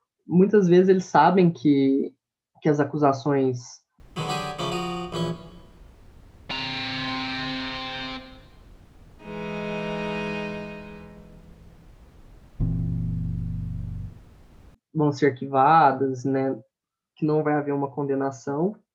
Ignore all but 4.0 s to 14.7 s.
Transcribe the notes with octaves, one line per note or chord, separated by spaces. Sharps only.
B2 D3 D#3 F#3 G#3
D3 F#3 G4 G#4 C#6 D#6
C#3 F3 A3 C#4 D4
F3 F#4 A#5 D#6
A#1 E3 C#4 C#6
C4 A#5
E3 G#3 D#4
F#1 A#2 E3 C4